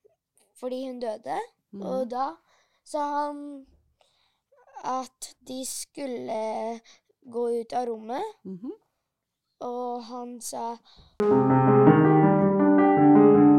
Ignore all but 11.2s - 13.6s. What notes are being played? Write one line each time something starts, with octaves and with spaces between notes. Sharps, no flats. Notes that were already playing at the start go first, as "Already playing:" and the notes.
Already playing: G#3
C3
C3
G#3
D#3
G4
G3
G3
D4
G4
D3
G#3
D3